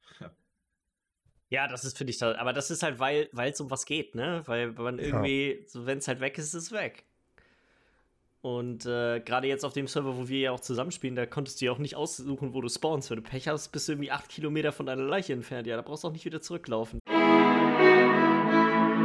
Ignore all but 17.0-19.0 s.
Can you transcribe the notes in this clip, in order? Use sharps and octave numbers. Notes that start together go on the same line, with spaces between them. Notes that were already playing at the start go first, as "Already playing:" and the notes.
D#3 G#3 B3 E4 G#4
D#4 F#4
E4
E3 A3 C#4 E4